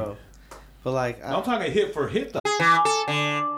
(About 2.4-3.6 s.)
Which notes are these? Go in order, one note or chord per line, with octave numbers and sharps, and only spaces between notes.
G#4
E3
A4
D3